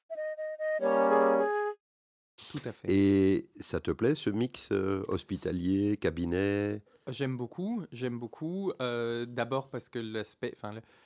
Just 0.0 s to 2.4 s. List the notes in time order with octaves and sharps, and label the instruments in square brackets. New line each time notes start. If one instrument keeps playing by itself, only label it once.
[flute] E5
D#5
D#5
D#5
[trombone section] G3 A#3 C#4 [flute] C#5
[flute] G#4
G#4